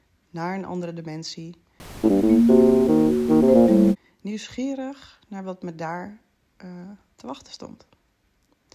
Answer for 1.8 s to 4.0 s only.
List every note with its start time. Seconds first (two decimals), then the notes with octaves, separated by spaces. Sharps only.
2.03 A2
2.09 G2 A#3
2.22 A2
2.29 A#3
2.49 C3 F#4
2.69 C5
2.88 D#3 A#3
3.08 F#4
3.28 D#3 A#3
3.42 C3
3.48 C5
3.55 A#2
3.68 A2 G3